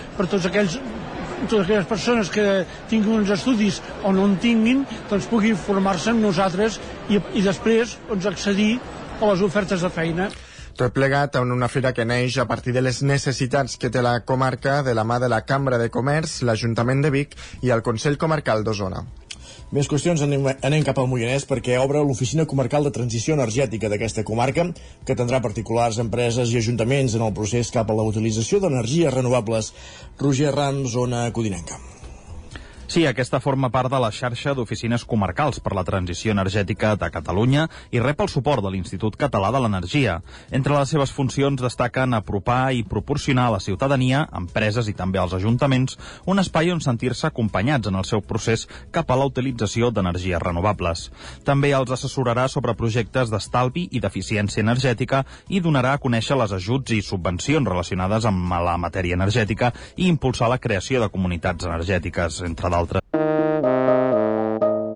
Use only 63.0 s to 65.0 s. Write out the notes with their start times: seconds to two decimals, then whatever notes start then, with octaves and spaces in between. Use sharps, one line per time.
63.14 D#3 E4
63.39 E4
63.63 C3 D#5
63.88 D#5
64.12 A2 D#5
64.38 G5
64.61 A2 D#5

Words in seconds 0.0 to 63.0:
per tots aquells totes aquelles persones que tinguin uns estudis o no en tinguin, doncs puguin formar-se amb nosaltres i, i després doncs, accedir a les ofertes de feina. Tot plegat en una fira que neix a partir de les necessitats que té la comarca de la mà de la Cambra de Comerç, l'Ajuntament de Vic i el Consell Comarcal d'Osona. Més qüestions, anem, anem cap al Moianès perquè obre l'Oficina Comarcal de Transició Energètica d'aquesta comarca, que tindrà particulars, empreses i ajuntaments en el procés cap a la utilització d'energies renovables. Roger Rams, zona Codinenca. Sí, aquesta forma part de la xarxa d'oficines comarcals per la transició energètica de Catalunya i rep el suport de l'Institut Català de l'Energia. Entre les seves funcions destaquen apropar i proporcionar a la ciutadania, empreses i també als ajuntaments un espai on sentir-se acompanyats en el seu procés cap a la utilització d'energies renovables. També els assessorarà sobre projectes d'estalvi i d'eficiència energètica i donarà a conèixer les ajuts i subvencions relacionades amb la matèria energètica i impulsar la creació de comunitats energètiques, entre d'altres